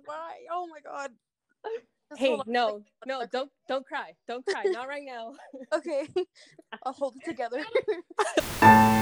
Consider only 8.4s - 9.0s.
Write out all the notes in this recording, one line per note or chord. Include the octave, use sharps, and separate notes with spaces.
A2 A5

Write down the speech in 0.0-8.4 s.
Why? Oh my god. Just Hey, no, no, don't don't cry, don't cry, not right now. Okay, I'll hold it together.